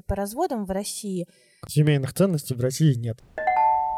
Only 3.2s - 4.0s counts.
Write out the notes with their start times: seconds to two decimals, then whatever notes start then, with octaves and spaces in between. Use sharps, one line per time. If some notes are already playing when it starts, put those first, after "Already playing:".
3.38 D#5
3.47 F#5
3.57 A5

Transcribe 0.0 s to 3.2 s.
по разводам в России, Семейных ценностей в России нет.